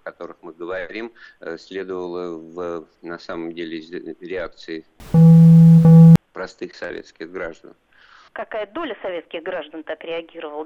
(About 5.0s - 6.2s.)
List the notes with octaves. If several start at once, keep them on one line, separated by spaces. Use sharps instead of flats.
E3
E3